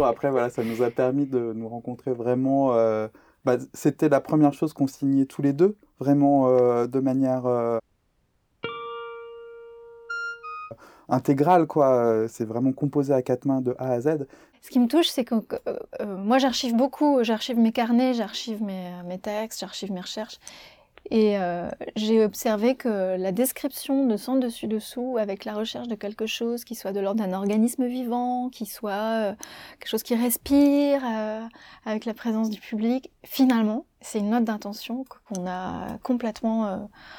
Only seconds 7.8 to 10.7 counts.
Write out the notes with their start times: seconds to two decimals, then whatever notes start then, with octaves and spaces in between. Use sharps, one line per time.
8.64 A#4 D6
10.10 F6
10.44 D#6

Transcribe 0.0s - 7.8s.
Après, voilà, ça nous a permis de nous rencontrer vraiment. Euh, bah, c'était la première chose qu'on signait tous les deux, vraiment euh, de manière